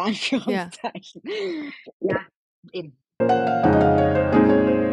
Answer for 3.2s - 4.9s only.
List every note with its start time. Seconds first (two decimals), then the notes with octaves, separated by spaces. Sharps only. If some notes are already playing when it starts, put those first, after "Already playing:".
Already playing: A#2 F3 A#3 C#4 A#4 C5
3.29 F#5
3.47 F5
3.63 F2 C#3 G#3 D#4 F#5
3.73 D#5
3.81 F5
3.98 C#5
4.15 C5
4.32 A#2 G#3 C4 D#4 G#4
4.49 C#5
4.67 C5